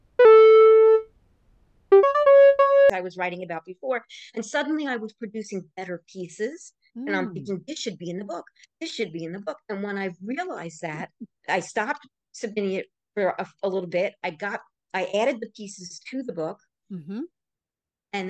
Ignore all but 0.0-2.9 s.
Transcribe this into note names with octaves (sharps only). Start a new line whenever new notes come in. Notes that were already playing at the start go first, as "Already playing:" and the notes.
B4
A4
G4
C#5
D5
C#5
C#5